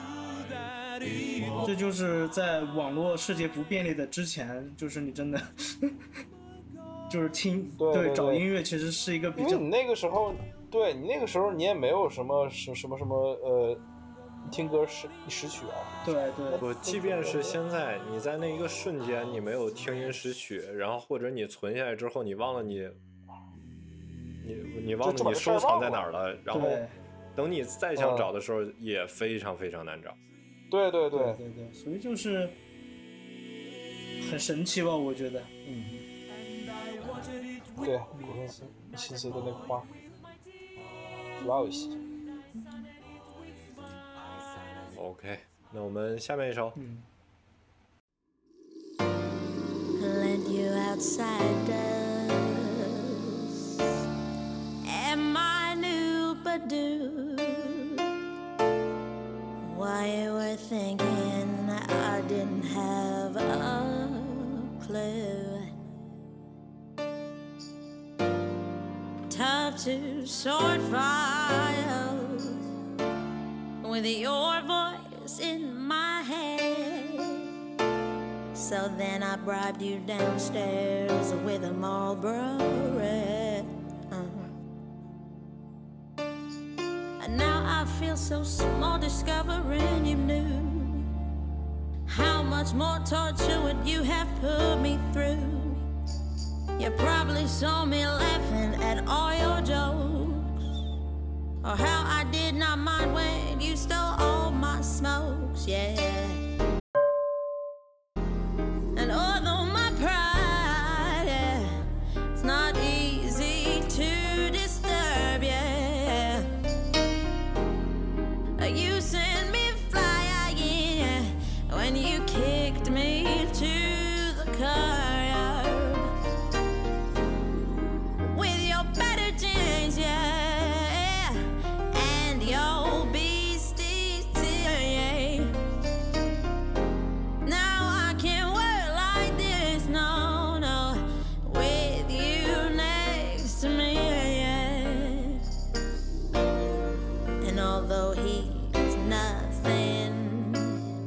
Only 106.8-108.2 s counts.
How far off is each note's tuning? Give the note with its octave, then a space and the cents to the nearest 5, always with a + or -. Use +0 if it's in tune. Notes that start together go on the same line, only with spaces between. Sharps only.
D5 -25 C6 +0